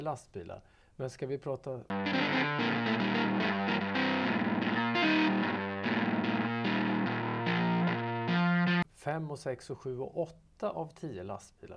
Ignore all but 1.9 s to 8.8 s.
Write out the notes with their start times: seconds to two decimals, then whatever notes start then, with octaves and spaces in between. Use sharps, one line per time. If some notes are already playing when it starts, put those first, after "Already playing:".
Already playing: G2
2.06 D4
2.13 C4
2.18 D3 D4
2.32 C4
2.59 A#2 A#3
2.86 A3
3.00 G3
3.14 A#3
3.40 G2 A3
3.68 A#3
3.81 G2
3.95 C4
4.22 A#2
4.62 A#2
4.95 F4
5.02 G3 D#4
5.43 G2
5.84 A#2
6.24 A#2
6.64 G3
7.06 A#2
7.46 F3
7.87 A#2
8.28 F3
8.67 F3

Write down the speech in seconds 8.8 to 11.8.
fem och sex och sju och åtta av tio lastbilar,